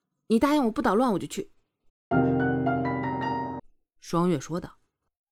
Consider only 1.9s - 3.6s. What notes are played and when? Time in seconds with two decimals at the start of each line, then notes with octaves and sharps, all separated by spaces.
2.11 F2 C3 D#3 F5 F6
2.40 F#5 F#6
2.66 F5 F6
2.84 B5 B6
3.03 A#5 A#6
3.21 A#5 A#6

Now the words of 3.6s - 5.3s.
双月说道。